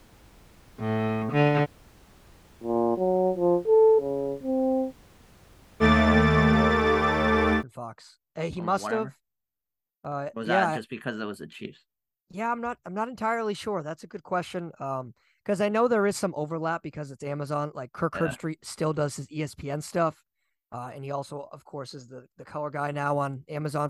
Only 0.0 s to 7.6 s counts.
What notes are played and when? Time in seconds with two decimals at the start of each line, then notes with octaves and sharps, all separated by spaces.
0.79 A2
1.32 D3
2.64 A#2
2.97 F#3
3.37 F3
3.67 A4
4.01 C#3
4.43 C4
5.80 D#2 A3 D6 A6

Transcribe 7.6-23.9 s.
been Fox. Hey, he Or must whatever. have. Uh, Was yeah, that just because it was the Chiefs? Yeah, I'm not I'm not entirely sure. That's a good question. Um, because I know there is some overlap because it's Amazon. Like Kirk Yeah. Herbstreit still does his ESPN stuff. Uh, and he also, of course, is the, the color guy now on Amazon